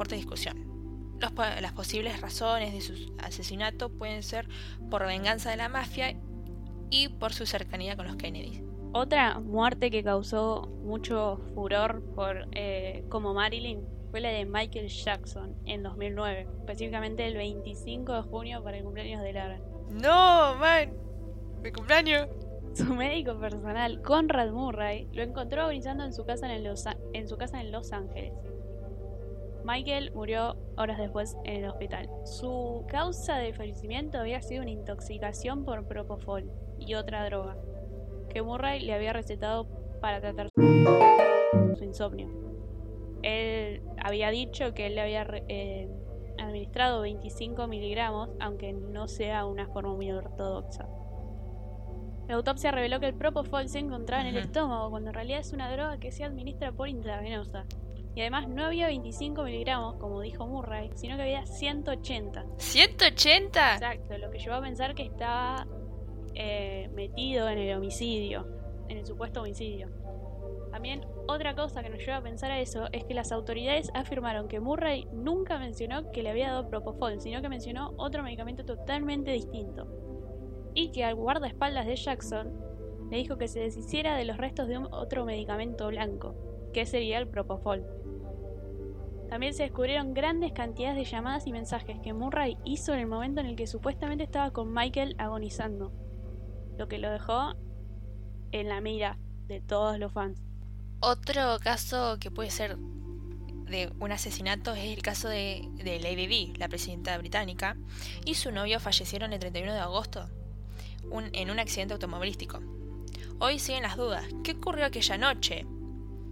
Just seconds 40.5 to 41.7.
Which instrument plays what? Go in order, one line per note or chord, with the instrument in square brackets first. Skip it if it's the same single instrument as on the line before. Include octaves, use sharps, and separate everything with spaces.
[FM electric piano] A#2 D3 D#3 [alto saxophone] A#4
[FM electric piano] F4 C#5 D5
[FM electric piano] G#4 [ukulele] A5
[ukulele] D5 D#5
[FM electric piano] G#2 F#3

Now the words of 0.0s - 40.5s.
fuerte discusión. Las posibles razones de su asesinato pueden ser por venganza de la mafia y por su cercanía con los Kennedy. Otra muerte que causó mucho furor por eh, como Marilyn fue la de Michael Jackson en 2009, específicamente el 25 de junio para el cumpleaños de Lara. No, man, mi cumpleaños. Su médico personal, Conrad Murray, lo encontró agonizando en su casa en, Los, en su casa en Los Ángeles. Michael murió horas después en el hospital. Su causa de fallecimiento había sido una intoxicación por propofol y otra droga, que Murray le había recetado para tratar